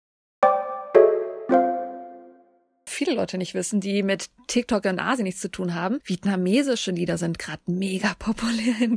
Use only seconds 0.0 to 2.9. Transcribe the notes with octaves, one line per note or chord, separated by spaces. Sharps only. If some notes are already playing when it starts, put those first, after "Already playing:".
C5 D5 G5 D6
F#4 G#4 A4 C#5 D#5 E5
C4 F4 C5 F5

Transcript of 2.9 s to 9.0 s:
viele Leute nicht wissen, die mit TikTok in Asien nichts zu tun haben, vietnamesische Lieder sind gerade mega populär in